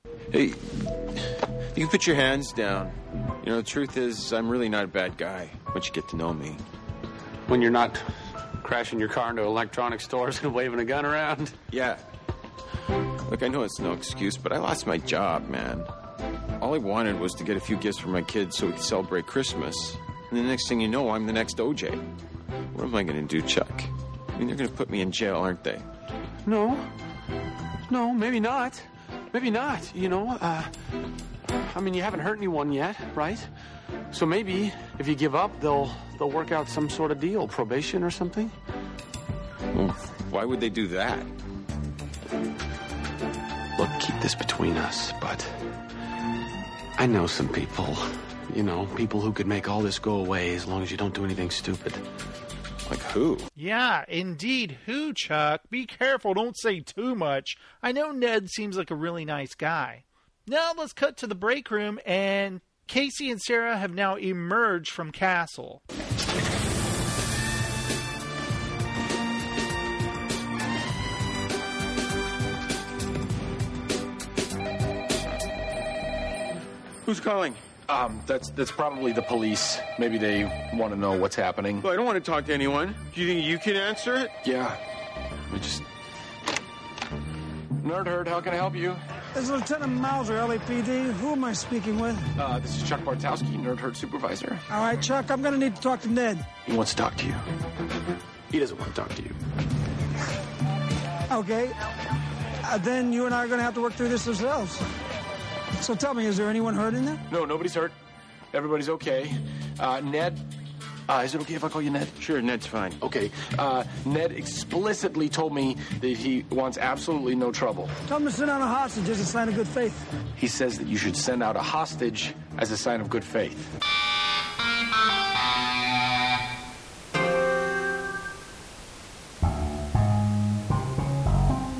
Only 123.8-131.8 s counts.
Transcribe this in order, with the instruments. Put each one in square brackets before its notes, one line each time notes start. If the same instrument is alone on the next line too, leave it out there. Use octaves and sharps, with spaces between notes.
[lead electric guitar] G#4 D5
A#3
A3
G4
B2
[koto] F3 C5 G5 [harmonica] C4 F#4 [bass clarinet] G4 [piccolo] G6
[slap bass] D2
G#2
C3
C#3
F#1
C4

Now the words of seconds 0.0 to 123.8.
Hey, you can put your hands down. You know, the truth is, I'm really not a bad guy once you get to know me. When you're not crashing your car into electronic stores and waving a gun around. Yeah. Look, I know it's no excuse, but I lost my job, man. All I wanted was to get a few gifts for my kids so we could celebrate Christmas. And the next thing you know, I'm the next OJ. What am I going to do, Chuck? Mean, they're going to put me in jail, aren't they? No. No, maybe not. Maybe not. You know, uh, I mean, you haven't hurt anyone yet, right? So maybe if you give up, they'll they'll work out some sort of deal, probation or something. Well, why would they do that? Look, keep this between us, but I know some people. You know, people who could make all this go away as long as you don't do anything stupid. Like who? Yeah, indeed. Who, Chuck? Be careful. Don't say too much. I know Ned seems like a really nice guy. Now let's cut to the break room, and Casey and Sarah have now emerged from Castle. Who's calling? Um, that's that's probably the police. Maybe they want to know what's happening. Well, I don't want to talk to anyone. Do you think you can answer it? Yeah. We just. Nerd herd, how can I help you? This is Lieutenant Mauser, LAPD. Who am I speaking with? Uh, this is Chuck Bartowski, Nerd Herd Supervisor. All right, Chuck, I'm going to need to talk to Ned. He wants to talk to you. He doesn't want to talk to you. Okay. Uh, then you and I are going to have to work through this ourselves. So tell me, is there anyone hurt in there? No, nobody's hurt. Everybody's okay. Uh, Ned, uh, is it okay if I call you Ned? Sure, Ned's fine. Okay. Uh, Ned explicitly told me that he wants absolutely no trouble. Tell him to send out a hostage as a sign of good faith. He says that you should send out a hostage as a sign of good faith.